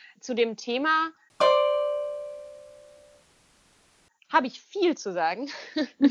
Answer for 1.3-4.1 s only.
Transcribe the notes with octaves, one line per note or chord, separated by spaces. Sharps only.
C5 D5 D6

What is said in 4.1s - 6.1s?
habe ich viel zu sagen.